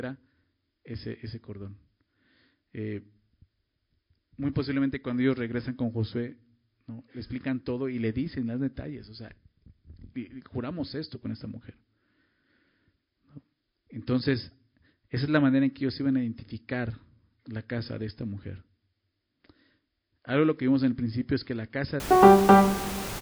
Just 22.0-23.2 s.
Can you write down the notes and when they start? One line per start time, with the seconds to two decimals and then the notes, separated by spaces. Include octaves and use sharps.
22.11 F#4
22.23 G3 G4
22.49 G3 G4